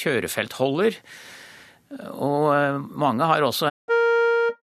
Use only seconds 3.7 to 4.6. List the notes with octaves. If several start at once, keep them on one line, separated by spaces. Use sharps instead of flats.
A#4